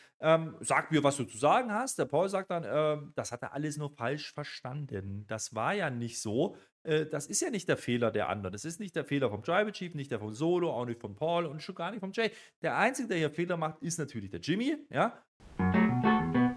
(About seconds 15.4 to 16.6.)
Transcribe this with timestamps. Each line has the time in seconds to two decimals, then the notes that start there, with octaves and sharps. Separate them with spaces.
15.59 F#2
15.74 F#3 A3
15.89 B2
16.04 A3 F#4 A4
16.19 E2
16.34 B2 B3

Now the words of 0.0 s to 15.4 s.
Ähm, sag mir, was du zu sagen hast. Der Paul sagt dann, ähm, das hat er alles nur falsch verstanden. Das war ja nicht so. Äh, das ist ja nicht der Fehler der anderen. Das ist nicht der Fehler vom Tribal Chief, nicht der vom Solo, auch nicht von Paul und schon gar nicht vom Jay. Der Einzige, der hier Fehler macht, ist natürlich der Jimmy, ja.